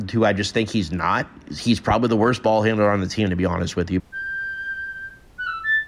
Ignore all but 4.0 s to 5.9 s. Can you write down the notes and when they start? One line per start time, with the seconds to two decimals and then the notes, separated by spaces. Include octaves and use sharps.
4.13 G6
5.39 F#6
5.47 E6
5.64 A6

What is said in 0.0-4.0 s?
who I just think he's not. He's probably the worst ball handler on the team, to be honest with you.